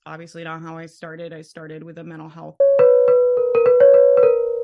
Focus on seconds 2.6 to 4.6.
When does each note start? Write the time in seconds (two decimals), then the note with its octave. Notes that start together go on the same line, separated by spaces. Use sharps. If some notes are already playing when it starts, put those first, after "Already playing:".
Already playing: C#5
2.79 B4
3.08 B4
3.37 A#4
3.55 A#4
3.66 B4
3.80 C#5
3.94 B4
4.17 B4
4.23 A#4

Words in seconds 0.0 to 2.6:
obviously not how I started. I started with a mental health